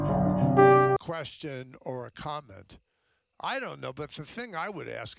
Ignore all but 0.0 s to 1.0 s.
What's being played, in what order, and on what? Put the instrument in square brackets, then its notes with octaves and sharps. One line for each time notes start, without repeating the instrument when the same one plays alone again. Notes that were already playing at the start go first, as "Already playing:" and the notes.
Already playing: [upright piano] G1 D4
B1
D4
C3
[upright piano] D4 [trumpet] G4